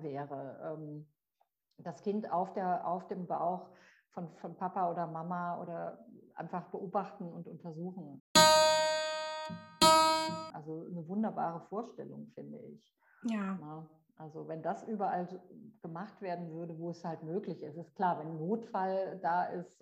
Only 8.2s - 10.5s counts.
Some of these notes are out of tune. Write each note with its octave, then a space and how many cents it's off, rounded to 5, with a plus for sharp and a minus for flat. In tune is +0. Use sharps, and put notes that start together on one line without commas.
D#4 +5
D#4 +40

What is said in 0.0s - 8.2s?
wäre. Ähm, das Kind auf, der, auf dem Bauch von, von Papa oder Mama oder einfach beobachten und untersuchen.